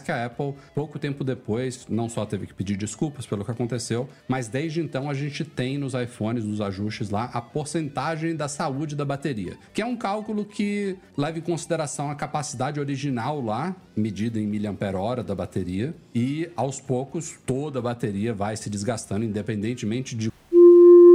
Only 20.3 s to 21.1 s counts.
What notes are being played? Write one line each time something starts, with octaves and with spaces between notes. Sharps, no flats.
F4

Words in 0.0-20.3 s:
que a Apple, pouco tempo depois, não só teve que pedir desculpas pelo que aconteceu, mas desde então a gente tem nos iPhones, nos ajustes lá, a porcentagem da saúde da bateria, que é um cálculo que leva em consideração a capacidade original lá, medida em miliampere-hora da bateria, e aos poucos toda a bateria vai se desgastando, independentemente de